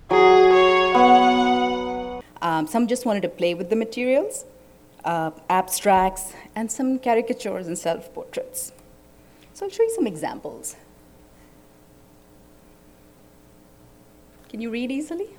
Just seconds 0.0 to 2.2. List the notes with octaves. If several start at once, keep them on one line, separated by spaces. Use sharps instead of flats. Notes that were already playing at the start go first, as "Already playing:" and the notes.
F#3 G#4
C#5
B3 F#5